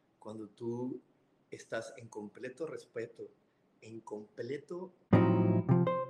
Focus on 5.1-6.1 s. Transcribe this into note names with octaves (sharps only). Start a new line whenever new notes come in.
A2 F3 F#3 C4 D#4 E4
C3 F3
C5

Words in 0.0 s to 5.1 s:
cuando tú estás en completo respeto, en completo